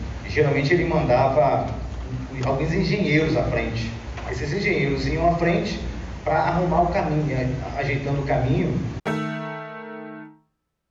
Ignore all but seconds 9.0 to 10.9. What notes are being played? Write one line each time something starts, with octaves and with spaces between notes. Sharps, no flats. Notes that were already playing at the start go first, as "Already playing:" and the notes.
D#3 A3 E5